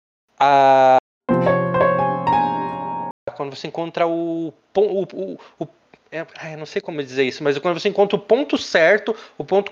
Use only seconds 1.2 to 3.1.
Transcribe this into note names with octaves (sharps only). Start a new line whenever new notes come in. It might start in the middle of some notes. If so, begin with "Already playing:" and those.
C3 F3 C4 C5
C#5
C5
C#5
G#5
A#5
G#5